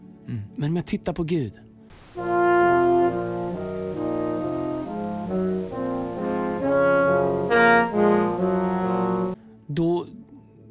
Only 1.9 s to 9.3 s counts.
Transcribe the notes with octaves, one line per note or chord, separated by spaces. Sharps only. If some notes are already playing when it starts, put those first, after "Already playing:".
A#2 F3 F4
F2 C3 F3
A#2 F3
F#2 D#3
A#2 F3 D#4
F2 C3 F3
G#2 F3
F#2 D#3 F#3
A#2 F3 C4
G#2 F3 C4
F2 C#3 F3 C#4
F#2 C#3 F3
F2 C#3 F3 A#3
A#2 F3 G#3
F#2 F3 F#3
A#2 F3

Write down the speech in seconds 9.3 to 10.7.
då...